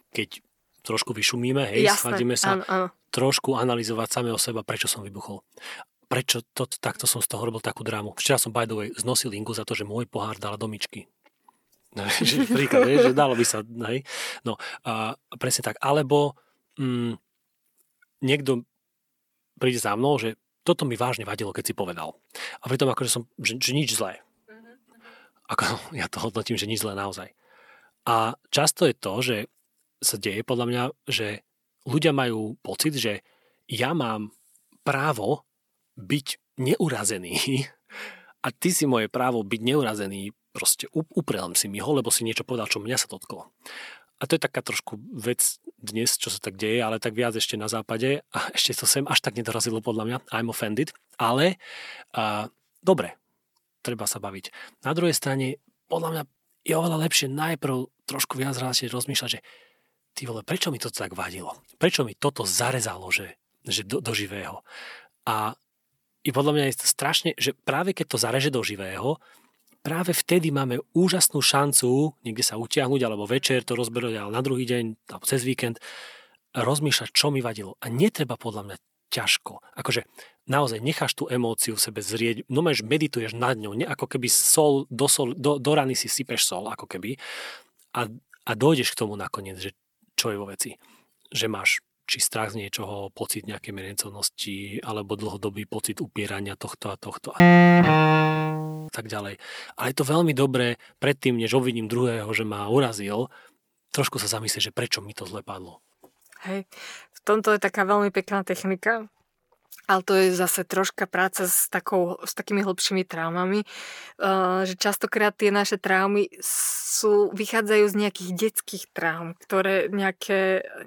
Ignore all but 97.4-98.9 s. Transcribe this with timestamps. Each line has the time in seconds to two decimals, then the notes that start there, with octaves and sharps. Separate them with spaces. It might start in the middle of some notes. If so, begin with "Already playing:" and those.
Already playing: F3
97.84 D#3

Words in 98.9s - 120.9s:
tak ďalej. Ale je to veľmi dobré predtým, než obvidím druhého, že ma urazil, trošku sa zamyslieť, že prečo mi to zle padlo. Hej, v tomto je taká veľmi pekná technika, ale to je zase troška práca s, takou, s takými hlbšími traumami, uh, že častokrát tie naše traumy sú, vychádzajú z nejakých detských traum, ktoré nejaké